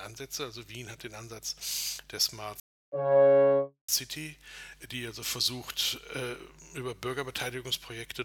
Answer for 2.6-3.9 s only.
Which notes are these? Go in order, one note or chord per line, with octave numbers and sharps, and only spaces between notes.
C#3 C#5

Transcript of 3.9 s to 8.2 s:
City, die also versucht, äh, über Bürgerbeteiligungsprojekte